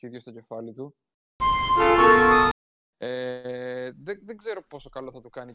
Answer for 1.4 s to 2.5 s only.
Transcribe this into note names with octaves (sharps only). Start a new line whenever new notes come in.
C6
C#3 F4 A4
B2 A4 A#4 C#6
D#6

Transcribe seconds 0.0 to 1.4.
και ο ίδιος στο κεφάλι του.